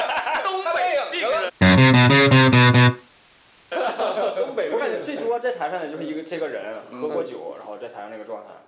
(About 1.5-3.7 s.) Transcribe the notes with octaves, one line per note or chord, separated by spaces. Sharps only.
F#2
C3
B2
C#3
C3
B2
B2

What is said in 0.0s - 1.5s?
东北。